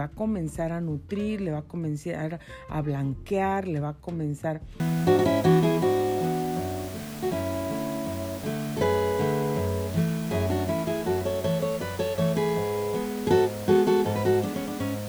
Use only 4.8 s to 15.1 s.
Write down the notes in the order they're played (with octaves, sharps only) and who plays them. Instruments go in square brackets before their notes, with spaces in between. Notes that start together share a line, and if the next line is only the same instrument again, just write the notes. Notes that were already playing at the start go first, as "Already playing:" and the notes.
Already playing: [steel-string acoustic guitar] E3 B3
G#2 D4 F#4
F#4
C#4 E4
E3 B3 D4 F#4
E4 G#4
G#2 D4 F#4
E3 B3
F#2
D3 A3
F#4
F#2 C#4 E4
D3 A3
F#2
D3 A3
A4
F#2 G#4 B4
D3 A3
F#2
E3 A3
F#2 E4 G#4
D4 F#4
E3 A3 C#4 E4
E4 G#4
F#2 F#4 A4
B4
A4 C#5
E3 A3 A4 C#5
A4 C#5
F#2 B4 D5
A4 C#5
E3 A3 A4 C#5
G#4 B4
G#2
G#3 B3
G#4
G#2 F#4 A4
G#3 B3 F#4 A4
F#4 A4
G#2 A4
B4
F#4 A4
G#3 B3 D4
C#4
D4
G#2 C#4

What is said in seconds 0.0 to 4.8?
a comenzar a nutrir, le va a comenzar a blanquear, le va a comenzar